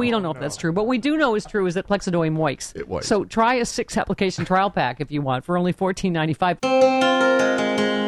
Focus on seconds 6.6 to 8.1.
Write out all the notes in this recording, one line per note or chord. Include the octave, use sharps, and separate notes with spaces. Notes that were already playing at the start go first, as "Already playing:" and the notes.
C4
C4
F4
A#4
G#3
G#3
G#3